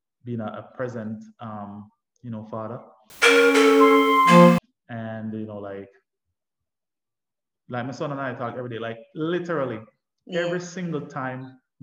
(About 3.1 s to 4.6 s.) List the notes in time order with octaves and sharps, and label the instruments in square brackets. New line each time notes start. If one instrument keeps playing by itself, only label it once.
[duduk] C#4 [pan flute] A#4
[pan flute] A4
[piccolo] C6
[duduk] F3 [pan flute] A#3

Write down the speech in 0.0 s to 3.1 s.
being a, a present, um, you know, father.